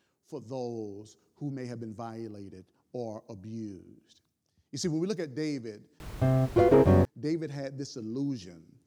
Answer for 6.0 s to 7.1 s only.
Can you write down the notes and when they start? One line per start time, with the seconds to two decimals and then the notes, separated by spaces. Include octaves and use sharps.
6.21 C3
6.56 F4 F#4 B4 D5 F5
6.71 C#3 C4 E4 G#4 A#4
6.86 F#2 C#3 F#3 G3 B3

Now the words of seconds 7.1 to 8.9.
David had this illusion